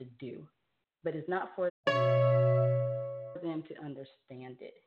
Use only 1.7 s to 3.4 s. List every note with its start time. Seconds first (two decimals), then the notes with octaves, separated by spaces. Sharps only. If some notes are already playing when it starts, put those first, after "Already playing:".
1.87 B2 C#5 E5